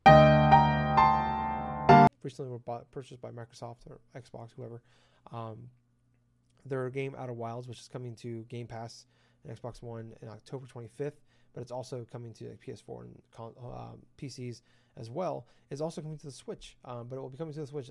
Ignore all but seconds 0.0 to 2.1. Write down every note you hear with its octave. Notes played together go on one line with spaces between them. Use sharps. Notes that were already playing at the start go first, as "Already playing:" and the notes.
D2 D3 A3 D#5 G5
G5 A#5
A5 C6
D3 G3 A#3 F5 A5